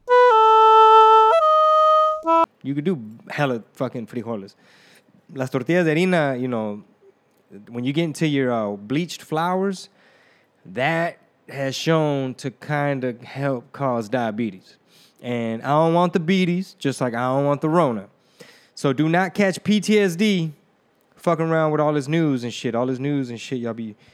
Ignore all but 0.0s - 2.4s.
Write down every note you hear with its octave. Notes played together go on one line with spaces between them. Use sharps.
B4
A4
E5
D#5
E4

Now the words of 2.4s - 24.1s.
You could do hella fucking frijoles. Las tortillas de harina, you know, when you get into your uh, bleached flours, that has shown to kind of help cause diabetes. And I don't want the beaties, just like I don't want the Rona. So do not catch PTSD fucking around with all this news and shit, all this news and shit y'all be